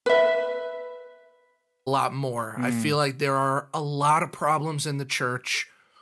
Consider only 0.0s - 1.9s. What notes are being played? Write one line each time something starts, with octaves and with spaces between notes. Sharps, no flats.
B4 E5